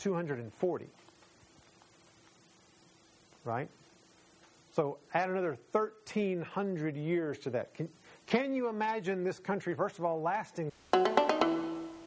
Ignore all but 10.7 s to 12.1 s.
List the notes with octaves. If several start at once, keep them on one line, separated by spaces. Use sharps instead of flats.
F#3
A3
D4
D#4
E3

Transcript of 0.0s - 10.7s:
240. Right? So add another 1,300 years to that. Can, Can you imagine this country, first of all, lasting